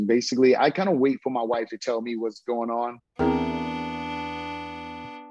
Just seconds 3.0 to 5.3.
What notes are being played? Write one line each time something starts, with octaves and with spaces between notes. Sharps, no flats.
E2 B3 C4 D4 E4 G#4 A#4 G5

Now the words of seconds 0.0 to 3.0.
Basically, I kind of wait for my wife to tell me what's going on.